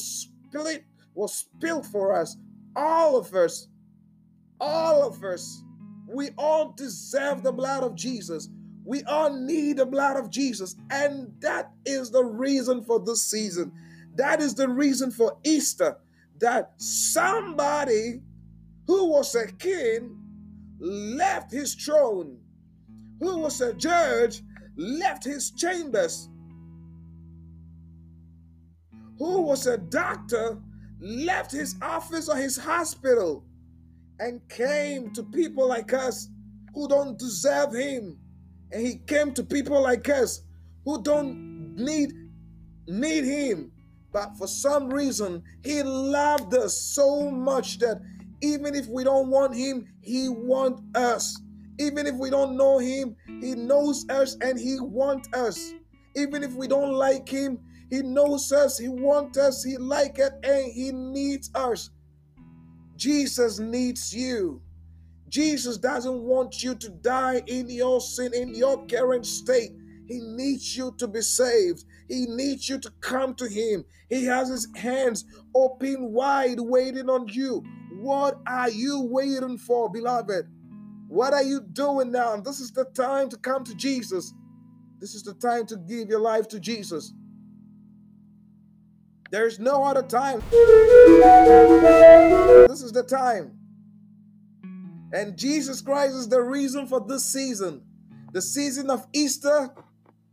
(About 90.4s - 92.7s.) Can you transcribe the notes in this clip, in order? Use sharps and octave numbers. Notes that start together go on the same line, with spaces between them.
A#4
A4
B4
E4
F#5
A#4
E4
E5
F5
F#4
B4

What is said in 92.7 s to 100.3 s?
This is the time. And Jesus Christ is the reason for this season, the season of Easter